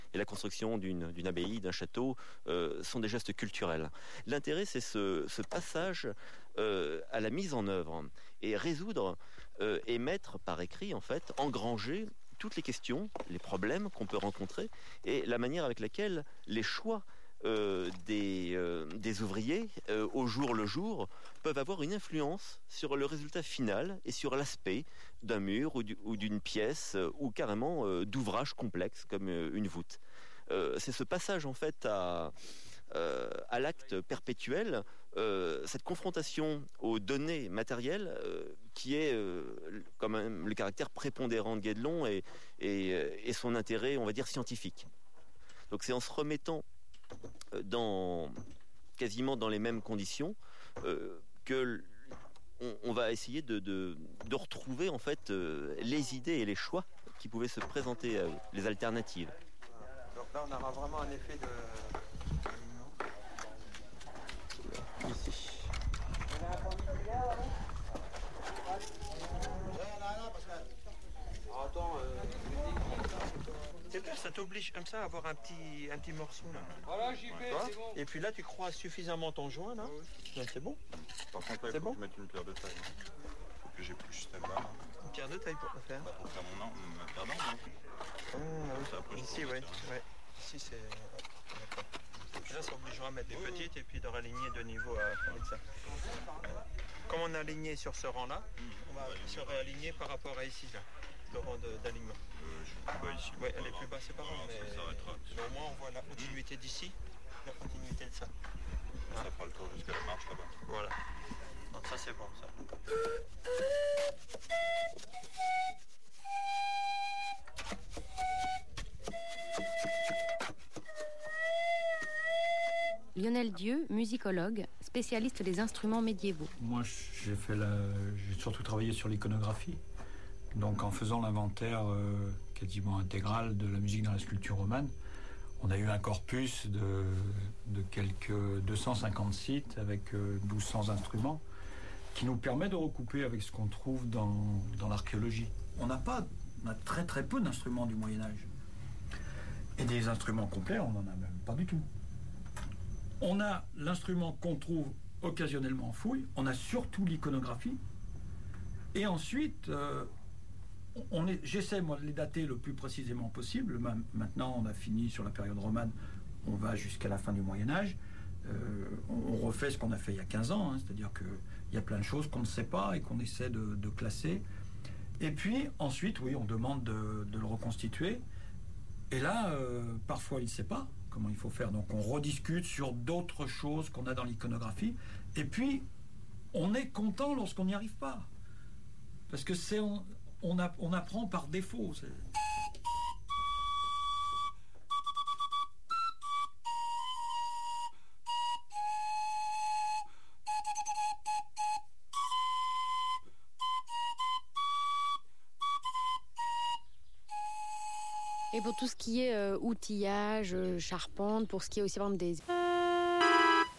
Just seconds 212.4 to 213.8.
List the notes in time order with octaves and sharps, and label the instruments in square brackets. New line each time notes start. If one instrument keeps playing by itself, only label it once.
[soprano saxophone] F4
[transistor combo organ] E4 G4 G#4 [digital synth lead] B5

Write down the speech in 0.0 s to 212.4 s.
et la construction d'une abbaye, d'un château, sont des gestes culturels. L'intérêt, c'est ce, ce, passage à la mise en œuvre et résoudre et mettre par écrit, en fait, engranger toutes les questions, les problèmes qu'on peut rencontrer et la manière avec laquelle les choix euh, euh, des, ouvriers euh, au jour le jour peuvent avoir une influence sur le résultat final et sur l'aspect d'un mur ou d'une pièce ou carrément d'ouvrage complexe comme une voûte. C'est ce passage en fait à, à l'acte perpétuel, cette confrontation aux données matérielles qui est quand même le caractère prépondérant de Guédelon et, et, son intérêt, on va dire, scientifique. Donc c'est en se remettant dans quasiment dans les mêmes conditions euh, que on, va essayer de, retrouver en fait les idées et les choix qui pouvaient se présenter à eux, les alternatives. Donc là, on aura vraiment un effet de. Ici. Attends, ça t'oblige comme ça à avoir un petit, un petit morceau là. Voilà, j'y vais, c'est bon. Et puis là, tu crois suffisamment ton joint là. c'est bon. Par contre, là, il faut que je mette une pierre de taille. Il faut que j'épluche celle-là. Une pierre de taille pour le faire bah, Pour faire mon, ma pierre d'angle. Ah, oui. Ici, ouais. ouais. Ici, c'est. Là, c'est obligeant à mettre des petites et puis de raligner de niveau avec ça. Comme on a aligné sur ce rang-là, hmm. on va se réaligner par rapport à ici, là, rang d'alignement. Euh, je suis plus bas ici. Oui, elle est plus bas, c'est pas grave, mais, mais, au moins on voit la continuité d'ici, la continuité de ça. Ça fera le tour jusqu'à la marche là-bas. Voilà. Donc ça c'est bon ça. Lionel Dieu, musicologue, spécialiste des instruments médiévaux. Moi, j'ai fait j'ai surtout travaillé sur l'iconographie. Donc, en faisant l'inventaire euh, quasiment intégral de la musique dans la sculpture romane, on a eu un corpus de, quelques 250 sites avec 1200 euh, instruments qui nous permet de recouper avec ce qu'on trouve dans, dans l'archéologie. On n'a pas, on a très très peu d'instruments du Moyen Âge. Et des instruments complets, on n'en a même pas du tout. On a l'instrument qu'on trouve occasionnellement en fouille, on a surtout l'iconographie, et ensuite, euh, j'essaie moi de les dater le plus précisément possible. Maintenant, on a fini sur la période romane, on va jusqu'à la fin du Moyen Âge. Euh, on, refait ce qu'on a fait il y a 15 ans, hein, c'est-à-dire qu'il y a plein de choses qu'on ne sait pas et qu'on essaie de, classer. Et puis ensuite, oui, on demande de, le reconstituer. Et là, euh, parfois, il ne sait pas comment il faut faire. Donc on rediscute sur d'autres choses qu'on a dans l'iconographie. Et puis, on est content lorsqu'on n'y arrive pas. Parce que c'est on, apprend par défaut. Pour tout ce qui est euh, outillage, euh, charpente, pour ce qui est aussi des